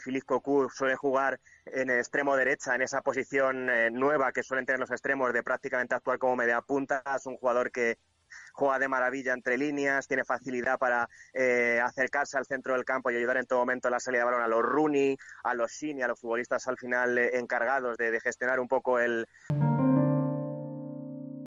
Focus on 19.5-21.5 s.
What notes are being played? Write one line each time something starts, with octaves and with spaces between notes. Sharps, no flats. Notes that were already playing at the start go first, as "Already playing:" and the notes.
Already playing: D3
A#3
C4
D4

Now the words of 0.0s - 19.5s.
Philippe Cocu suele jugar en el extremo derecha, en esa posición eh, nueva que suelen tener los extremos de prácticamente actuar como media punta. Es un jugador que juega de maravilla entre líneas, tiene facilidad para eh, acercarse al centro del campo y ayudar en todo momento en la salida de balón a los Rooney, a los Shini, a los futbolistas al final eh, encargados de, gestionar un poco el,